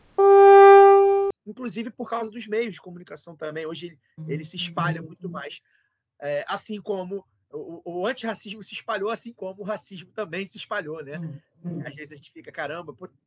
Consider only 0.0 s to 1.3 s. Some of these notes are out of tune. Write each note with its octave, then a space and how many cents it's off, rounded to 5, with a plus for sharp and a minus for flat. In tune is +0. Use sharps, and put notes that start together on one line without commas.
G4 +20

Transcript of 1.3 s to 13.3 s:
inclusive por causa dos meios de comunicação também. Hoje ele, ele se espalha muito mais. É, assim como o, o antirracismo se espalhou, assim como o racismo também se espalhou, né? Às vezes a gente fica, caramba, pô,